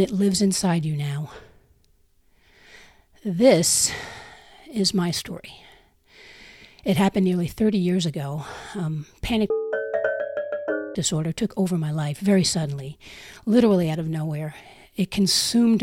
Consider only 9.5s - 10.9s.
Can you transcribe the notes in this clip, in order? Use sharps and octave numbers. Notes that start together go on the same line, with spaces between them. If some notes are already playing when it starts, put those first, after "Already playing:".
Already playing: D4 F#4 A4
C#5 D#5
D5 E5
C#5 D#5
D5
D5
D5
D#4 G#4 C5 C#5 D#5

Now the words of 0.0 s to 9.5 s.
it lives inside you now. This is my story. It happened nearly 30 years ago. Um, panic